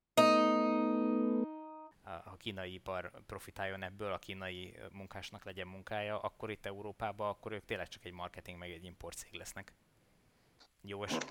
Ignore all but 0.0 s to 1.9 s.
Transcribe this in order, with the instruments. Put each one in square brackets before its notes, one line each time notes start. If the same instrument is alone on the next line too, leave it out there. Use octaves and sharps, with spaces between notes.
[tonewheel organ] A3 B3 [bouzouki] D#4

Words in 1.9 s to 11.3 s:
a kínai ipar profitáljon ebből, a kínai munkásnak legyen munkája, akkor itt Európában, akkor ők tényleg csak egy marketing meg egy import cég lesznek. jó és...